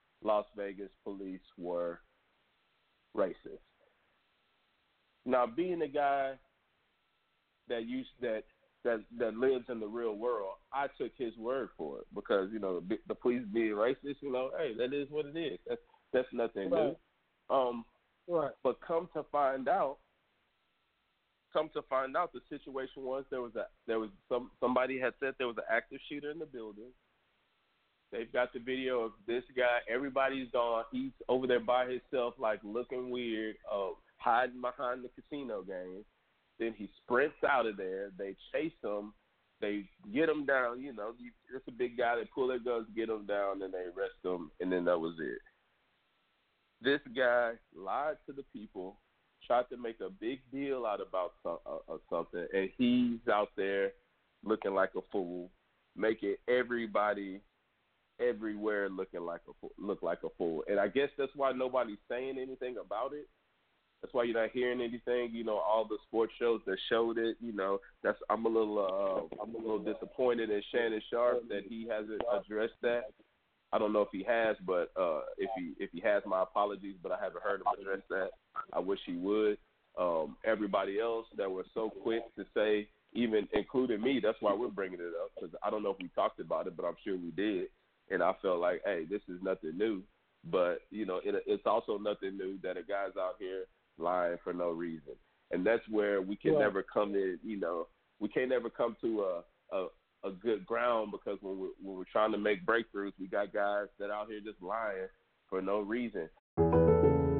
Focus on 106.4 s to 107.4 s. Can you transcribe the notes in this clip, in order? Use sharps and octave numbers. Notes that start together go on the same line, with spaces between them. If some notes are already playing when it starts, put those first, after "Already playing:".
E2 G#4
E2 B4
E2 A4
C#3 A4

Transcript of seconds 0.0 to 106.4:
Las Vegas police were racist. Now, being a guy that used that that that lives in the real world, I took his word for it because you know the, the police being racist. You know, hey, that is what it is. That's that's nothing right. new. Um, right. But come to find out, come to find out, the situation was there was a there was some somebody had said there was an active shooter in the building. They've got the video of this guy. Everybody's gone. He's over there by himself, like looking weird, uh, hiding behind the casino game then he sprints out of there. They chase him. They get him down. You know, it's a big guy. They pull their guns, get him down, and they arrest him, and then that was it. This guy lied to the people, tried to make a big deal out about some, uh, uh, something, and he's out there looking like a fool, making everybody everywhere looking like a look like a fool. And I guess that's why nobody's saying anything about it That's why you're not hearing anything. You know, all the sports shows that showed it. You know, that's I'm a little uh, I'm a little disappointed in Shannon Sharpe that he hasn't addressed that. I don't know if he has, but uh, if he if he has, my apologies. But I haven't heard him address that. I wish he would. Um, everybody else that were so quick to say, even including me, that's why we're bringing it up because I don't know if we talked about it, but I'm sure we did. And I felt like, hey, this is nothing new. But you know, it, it's also nothing new that a guy's out here lying for no reason, and that's where we can never come in. You know, we can't never come to a a, a good ground because when we're, when we're trying to make breakthroughs, we got guys that out here just lying for no reason.